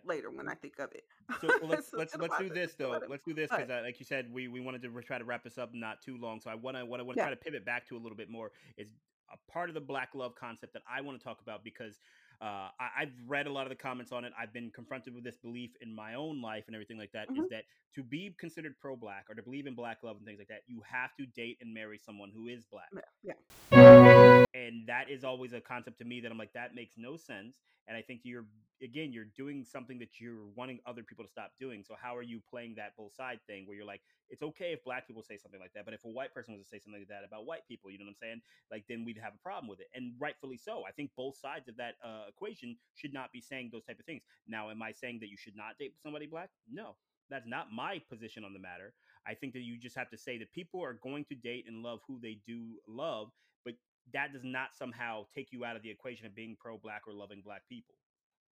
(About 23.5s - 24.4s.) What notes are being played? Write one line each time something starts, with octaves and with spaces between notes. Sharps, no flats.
B2 B3 C#5
B4